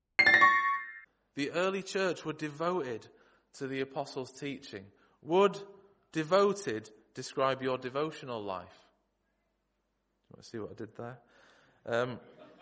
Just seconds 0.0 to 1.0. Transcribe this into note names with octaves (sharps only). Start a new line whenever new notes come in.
C7
A6
A#6
C#6